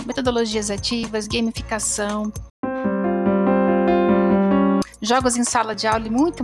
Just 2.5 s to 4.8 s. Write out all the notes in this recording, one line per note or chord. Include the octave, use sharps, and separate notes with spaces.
C4
G3
F4
G3
C4
F4
F4
G3
G3
C#4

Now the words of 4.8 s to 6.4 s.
jogos em sala de aula e muito